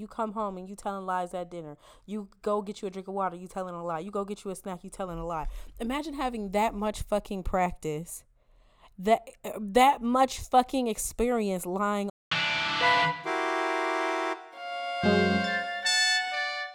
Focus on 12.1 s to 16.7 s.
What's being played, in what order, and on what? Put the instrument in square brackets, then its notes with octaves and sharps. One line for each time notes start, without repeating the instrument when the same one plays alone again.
[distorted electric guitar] E3 D4
[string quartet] B4 F5 B5
[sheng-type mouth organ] E4 F#4 G4 A#4 C6 D6
[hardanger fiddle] C#5 F5
[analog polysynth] F#2 G#3 [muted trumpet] C5
[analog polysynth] A6
[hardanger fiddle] F#5 [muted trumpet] A5
[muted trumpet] D5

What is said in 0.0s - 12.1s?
you come home and you telling lies at dinner. You go get you a drink of water, you telling a lie. You go get you a snack, you telling a lie. Imagine having that much fucking practice that that much fucking experience lying